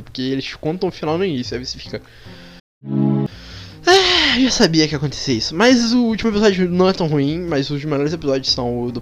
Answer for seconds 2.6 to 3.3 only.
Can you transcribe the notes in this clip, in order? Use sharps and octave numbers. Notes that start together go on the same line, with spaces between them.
C#3 G#3 C#4 E4